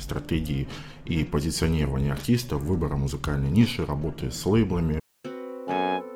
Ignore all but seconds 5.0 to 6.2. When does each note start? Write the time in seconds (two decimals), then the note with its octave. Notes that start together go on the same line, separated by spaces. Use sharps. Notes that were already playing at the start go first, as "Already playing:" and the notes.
5.24 C4 F#4 B4
5.68 F#2 B3 C4 A4 G#5